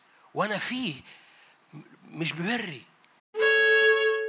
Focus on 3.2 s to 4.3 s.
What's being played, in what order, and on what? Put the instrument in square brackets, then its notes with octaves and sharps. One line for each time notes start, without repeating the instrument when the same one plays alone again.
[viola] A4 C#5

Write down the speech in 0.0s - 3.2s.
وأنا فيه مش ببري.